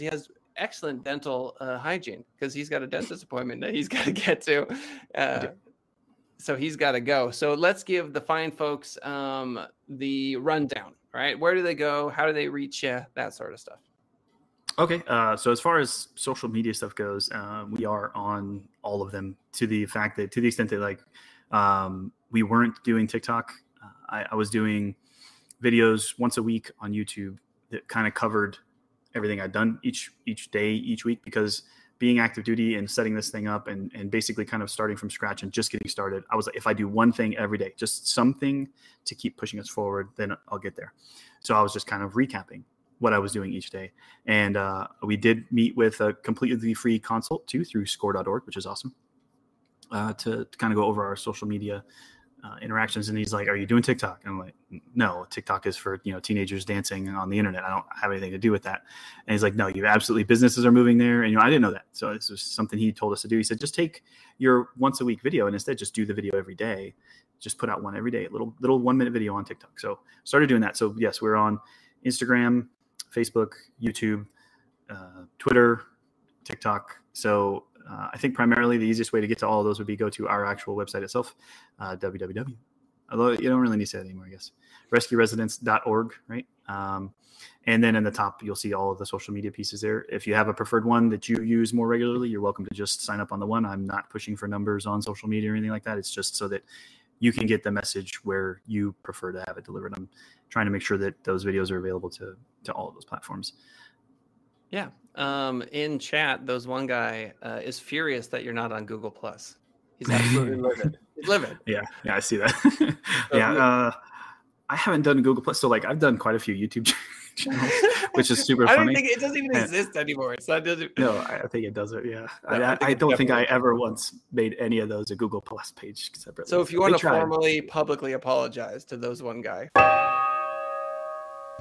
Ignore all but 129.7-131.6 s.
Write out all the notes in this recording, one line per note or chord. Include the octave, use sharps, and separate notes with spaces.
C#5 D#5 G5 E7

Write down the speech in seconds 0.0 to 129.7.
he has excellent dental uh, hygiene because he's got a dentist appointment that he's got to get to. Uh, so he's got to go. So let's give the fine folks um, the rundown. Right, where do they go? How do they reach you? That sort of stuff. Okay, uh, so as far as social media stuff goes, uh, we are on all of them. To the fact that, to the extent that like um, we weren't doing TikTok, uh, I, I was doing videos once a week on YouTube that kind of covered everything I'd done each each day, each week, because being active duty and setting this thing up and, and basically kind of starting from scratch and just getting started, I was like, if I do one thing every day, just something to keep pushing us forward, then I'll get there. So I was just kind of recapping what I was doing each day. And uh, we did meet with a completely free consult too through score.org, which is awesome, uh, to, to kind of go over our social media uh, interactions and he's like are you doing tiktok? And i'm like no tiktok is for you know teenagers dancing on the internet. I don't have anything to do with that. And he's like no you absolutely businesses are moving there. And you know i didn't know that. So this was something he told us to do. He said just take your once a week video and instead just do the video every day. Just put out one every day little little one minute video on tiktok. So started doing that. So yes we're on instagram facebook youtube uh, twitter tiktok. So uh, I think primarily the easiest way to get to all of those would be go to our actual website itself, uh, www. Although you don't really need to say that anymore, I guess. Rescueresidents.org, right? Um, and then in the top, you'll see all of the social media pieces there. If you have a preferred one that you use more regularly, you're welcome to just sign up on the one. I'm not pushing for numbers on social media or anything like that. It's just so that you can get the message where you prefer to have it delivered. I'm trying to make sure that those videos are available to to all of those platforms. Yeah. Um, in chat, those one guy uh, is furious that you're not on Google Plus. He's absolutely livid. He's livid. Yeah, yeah, I see that. yeah, uh, I haven't done Google Plus, so like I've done quite a few YouTube channels, which is super I funny. don't think it doesn't even exist anymore. So not doesn't. No, I think it doesn't. Yeah, no, I, I, I, don't think I ever once made any of those a Google Plus page separately. So if you want to formally, publicly apologize to those one guy